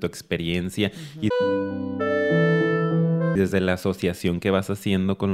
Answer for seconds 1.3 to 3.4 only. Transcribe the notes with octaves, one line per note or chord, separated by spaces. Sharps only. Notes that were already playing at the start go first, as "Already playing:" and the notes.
Already playing: B4
G2
C4
D4 A4
E3
E3
E3
C5